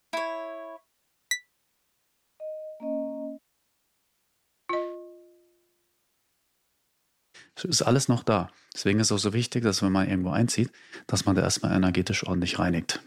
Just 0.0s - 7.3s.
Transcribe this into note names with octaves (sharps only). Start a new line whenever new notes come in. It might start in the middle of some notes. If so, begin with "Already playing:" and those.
E4 C#5
B6
D#5
A#3 C#4 D#5
F4 D#5